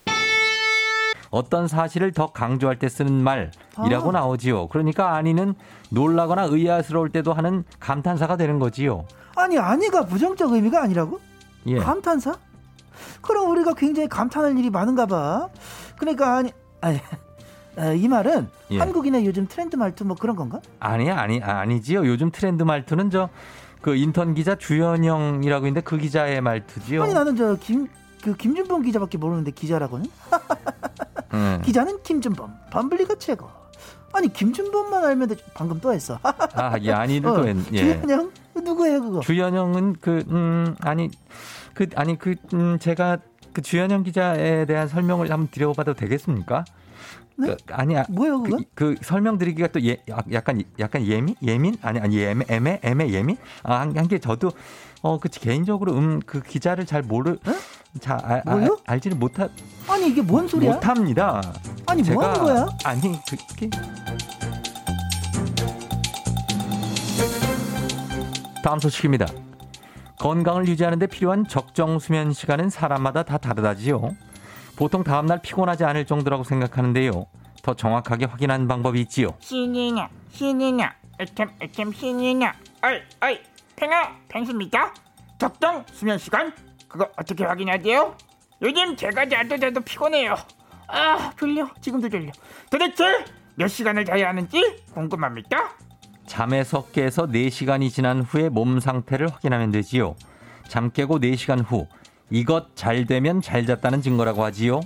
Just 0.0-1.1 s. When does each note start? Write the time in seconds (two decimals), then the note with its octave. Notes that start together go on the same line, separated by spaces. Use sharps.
0.08 A4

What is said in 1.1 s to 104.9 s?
어떤 사실을 더 강조할 때 쓰는 말이라고 아. 나오지요. 그러니까 아니는 놀라거나 의아스러울 때도 하는 감탄사가 되는 거지요. 아니 아니가 부정적 의미가 아니라고? 예. 감탄사? 그럼 우리가 굉장히 감탄할 일이 많은가 봐. 그러니까 아니 아니 아, 이 말은 예. 한국인의 요즘 트렌드 말투 뭐 그런 건가? 아니 아니 아니지요. 요즘 트렌드 말투는 저 그 인턴 기자 주현영이라고 있는데 그 기자의 말투지요. 아니 나는 저 김 그 김준범 기자밖에 모르는데 기자라고는? 음. 기자는 김준범, 범블리가 최고. 아니 김준범만 알면 되지. 방금 또 했어. 아, 예, 아니를 어, 또 했, 예. 주현영 누구예요 그거? 주연영은 그, 음, 아니, 그, 아니, 그, 음, 제가 그 주연영 기자에 대한 설명을 한번 드려봐도 되겠습니까? 네? 그, 아니, 아, 뭐예요 그, 그건? 그 설명드리기가 또 예, 아, 약간, 약간 예민? 예민? 아니, 아니, 애매, 애매, 애매, 예민? 아, 한, 한게 저도, 어, 그, 개인적으로, 음, 그 기자를 잘 모르, 자, 아, 아, 뭐요? 알지를 못하, 아니 이게 뭔 소리야? 못합니다. 아니 뭐 제가- 하는 거야? 아니, 그게. 다음 소식입니다. 건강을 유지하는데 필요한 적정 수면 시간은 사람마다 다 다르다지요. 보통 다음날 피곤하지 않을 정도라고 생각하는데요. 더 정확하게 확인하는 방법이 있지요. 신이냐 신이냐 애템 애템 신이냐 어이 어이 팽아 팽수입니까? 적정 수면 시간 그거 어떻게 확인해야 돼요? 요즘 제가 자도 자도 피곤해요 아 졸려 지금도 졸려 도대체 몇 시간을 자야 하는지 궁금합니다 잠에서 깨서 4시간이 지난 후에 몸 상태를 확인하면 되지요. 잠 깨고 4시간 후 이것 잘 되면 잘 잤다는 증거라고 하지요.